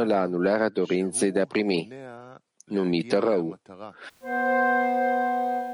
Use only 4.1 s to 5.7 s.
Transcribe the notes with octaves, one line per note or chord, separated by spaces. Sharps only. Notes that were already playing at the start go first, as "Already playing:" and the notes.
B3 C5